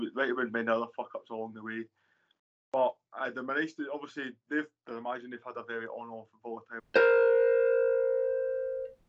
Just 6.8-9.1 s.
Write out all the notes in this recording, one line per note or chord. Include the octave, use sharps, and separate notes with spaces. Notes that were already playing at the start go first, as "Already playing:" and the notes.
A#4 C5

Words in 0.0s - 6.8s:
It might have been many other fuck ups along the way. But uh, the to obviously they've I imagine they've had a very on off volatile